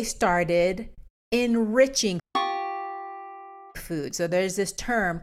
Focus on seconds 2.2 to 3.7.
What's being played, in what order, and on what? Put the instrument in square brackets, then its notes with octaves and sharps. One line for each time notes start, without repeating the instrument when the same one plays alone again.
[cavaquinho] F4 G4 C#6 D#6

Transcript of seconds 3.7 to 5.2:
food. So there's this term